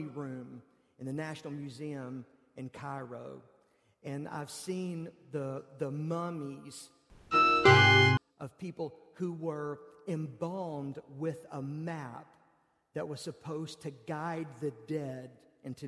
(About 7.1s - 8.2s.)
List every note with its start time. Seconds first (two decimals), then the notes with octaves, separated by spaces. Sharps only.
7.32 D#4 F4 A#4 E6
7.65 G#2 C3 G4 G#5 C6 F#6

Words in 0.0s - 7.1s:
room in the National Museum in Cairo. And I've seen the, the mummies